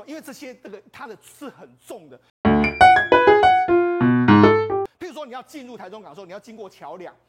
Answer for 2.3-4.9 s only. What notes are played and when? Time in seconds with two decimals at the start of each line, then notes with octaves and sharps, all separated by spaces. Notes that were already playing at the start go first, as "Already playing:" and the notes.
2.45 D2
2.64 D7
2.81 F#5
2.96 G#6
3.12 B4
3.27 G#4
3.43 F#5
3.68 F4
4.00 B2
4.28 G#2
4.43 A4
4.70 G4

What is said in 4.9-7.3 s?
譬如说你要进入台中港的时候，你要经过桥梁，